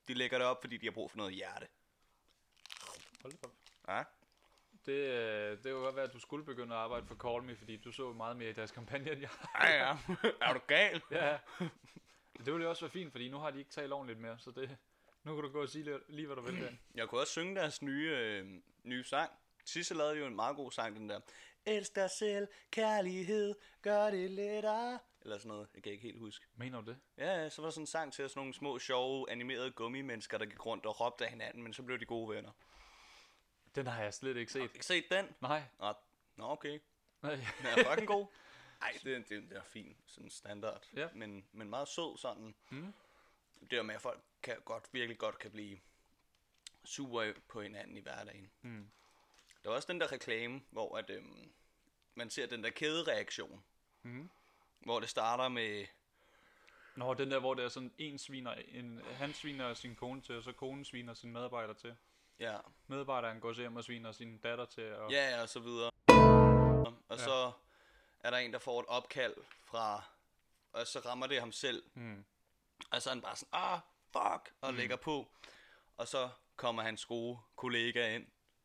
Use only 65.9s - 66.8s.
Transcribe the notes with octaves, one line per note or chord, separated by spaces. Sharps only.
C2 D#3 A3 B4